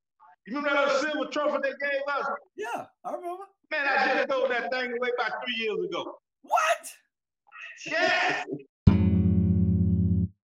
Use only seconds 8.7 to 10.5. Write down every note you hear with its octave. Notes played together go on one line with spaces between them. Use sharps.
F2 G#2 F#3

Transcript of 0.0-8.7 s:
You remember that little silver trophy they gave us? Yeah, I remember. Man, I just threw that thing away about three years ago. What? Yeah,